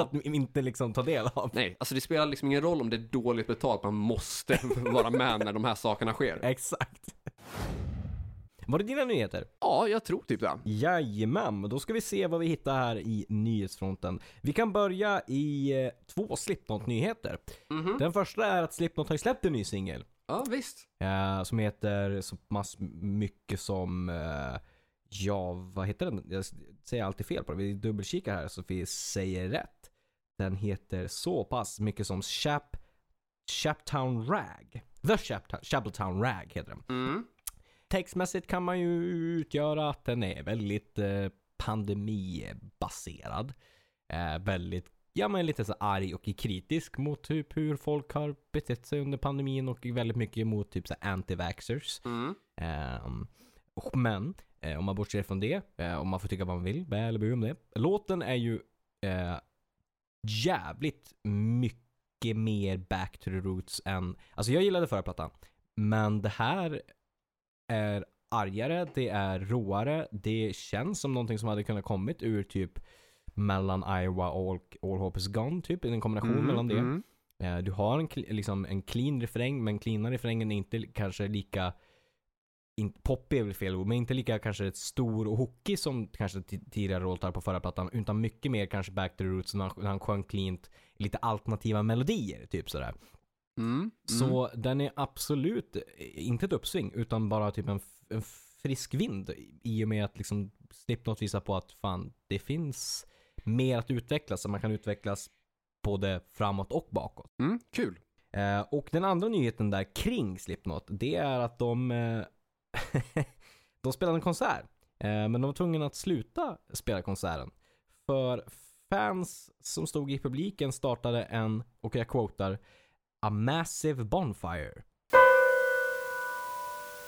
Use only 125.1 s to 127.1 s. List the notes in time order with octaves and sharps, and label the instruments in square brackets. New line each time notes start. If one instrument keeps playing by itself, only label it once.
[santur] B4 D5 [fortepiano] C5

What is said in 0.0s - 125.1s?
att inte liksom ta del av. Nej, alltså det spelar liksom ingen roll om det är dåligt betalt, man måste vara med när de här sakerna sker. Exakt. Var det dina nyheter? Ja, jag tror typ det. Jajamän, då ska vi se vad vi hittar här i nyhetsfronten. Vi kan börja i eh, två Slipknot-nyheter. Mhm. Den första är att Slipknot har släppt en ny singel. Ja, visst. Eh, som heter så pass mycket som, eh, ja vad heter den? Jag säger alltid fel på det. Vi dubbelkikar här så vi säger rätt. Den heter så pass mycket som Chap, Chaptown Rag. The Chaptown, Chapeltown Rag heter den. Mm. Textmässigt kan man ju utgöra att den är väldigt eh, pandemibaserad. Eh, väldigt, ja men lite så arg och kritisk mot typ hur folk har betett sig under pandemin och väldigt mycket mot typ så anti-vaxxers. Mm. Ehm, och- men, eh, om man bortser från det, eh, om man får tycka vad man vill, bä eller bu om det. Låten är ju eh, jävligt mycket mer back to the roots än, alltså jag gillade förra plattan, men det här är argare, det är råare, det känns som någonting som hade kunnat kommit ur typ mellan Iowa och All Hope Is Gone typ, en kombination Mm, mellan det. mm. Eh, Du har en, liksom en clean refräng, men cleana refrängen är inte kanske lika in, poppig är väl fel ord, men inte lika kanske stor och hookig som kanske ti- tidigare låtar på förra plattan, utan mycket mer kanske back to the roots när han, när han sjöng cleant, lite alternativa melodier, typ sådär. Mm. Mm. Så den är absolut eh, inte ett uppsving, utan bara typ en, en frisk vind i och med att liksom Slipknot visar på att fan, det finns mer att utvecklas, så man kan utvecklas både framåt och bakåt. Mm. Kul. Eh, och den andra nyheten där kring Slipknot, det är att de, eh, de spelade en konsert. Eh, men de var tvungna att sluta spela konserten. För fans som stod i publiken startade en, och jag quotar, A massive bonfire.